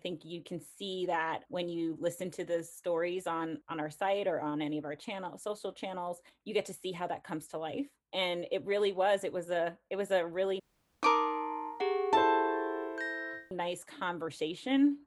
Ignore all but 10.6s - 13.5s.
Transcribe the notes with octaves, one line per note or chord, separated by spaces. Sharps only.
D#4 A#4 A5 C6 D6 D#6
G4 G#4 F#5
E4 A4 C5 A5
G6 A#6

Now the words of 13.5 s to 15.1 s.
nice conversation